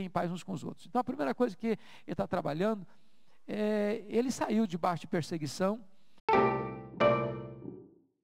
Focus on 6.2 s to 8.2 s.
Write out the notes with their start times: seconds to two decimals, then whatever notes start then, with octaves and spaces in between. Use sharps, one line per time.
6.29 A4
6.33 C2 A#2 A3 C4 G4
7.00 C2 A#2 A3 C4 D5